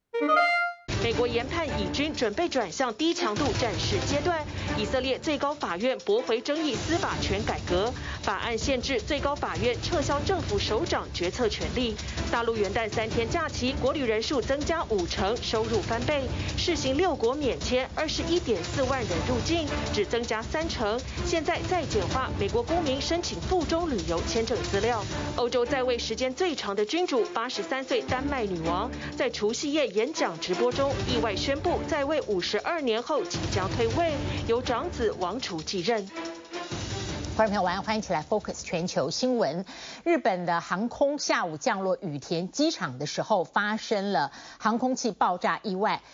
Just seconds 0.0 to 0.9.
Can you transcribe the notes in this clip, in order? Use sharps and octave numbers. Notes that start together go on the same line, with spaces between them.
A#4
D4
D#5
F5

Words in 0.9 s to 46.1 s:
美国研判以军准备转向低强度战事阶段。以色列最高法院驳回争议司法权改革法案，限制最高法院撤销政府首长决策权力。大陆元旦三天假期，国旅人数增加五成，收入翻倍。试行六国免签，二十一点四万人入境，只增加三成。现在再简化美国公民申请赴中旅游签证资料。欧洲在位时间最长的君主，八十三岁丹麦女王，在除夕夜演讲直播中意外宣布，在位五十二年后即将退位，由长子王储继任。观众朋友，晚上欢迎起来 Focus 全球新闻。日本的航空下午降落羽田机场的时候，发生了航空器爆炸意外。